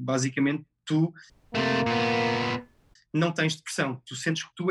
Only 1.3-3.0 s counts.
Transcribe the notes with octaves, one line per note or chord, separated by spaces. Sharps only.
C3 A3 A#3
A#2 B3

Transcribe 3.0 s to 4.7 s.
não tens depressão, tu sentes que tu